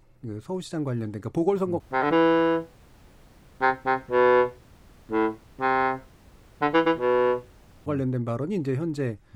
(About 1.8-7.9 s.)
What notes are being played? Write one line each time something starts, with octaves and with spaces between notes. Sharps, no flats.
C3
D3
E3
C3
C3
B2
A2
C3
D3
E3
E3
B2